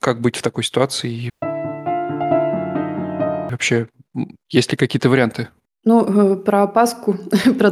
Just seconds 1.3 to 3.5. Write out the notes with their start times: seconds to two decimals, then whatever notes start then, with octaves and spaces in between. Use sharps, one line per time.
1.42 D3 E4 E5
1.64 D3
1.86 D3 F4 F5
2.09 D3
2.20 F5
2.31 D3 E4 E5
2.53 F#2
2.75 D3 D#4 D#5
2.97 F#2
3.20 D3 D#4 D#5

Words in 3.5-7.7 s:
вообще, есть ли какие-то варианты? Ну, э, про опаску, про